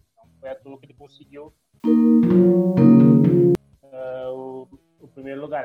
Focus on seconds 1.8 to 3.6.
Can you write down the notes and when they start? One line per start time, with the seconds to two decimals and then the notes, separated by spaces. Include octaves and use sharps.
1.84 A#3 D#4 A#4
2.23 F3
2.30 F#3
2.77 C#3 A#3 D#4 A#4
3.00 D#3
3.24 F3